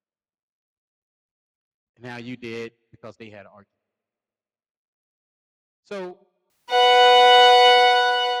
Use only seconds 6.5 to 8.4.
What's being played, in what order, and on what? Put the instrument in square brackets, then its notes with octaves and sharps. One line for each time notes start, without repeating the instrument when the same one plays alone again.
[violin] B4 F#5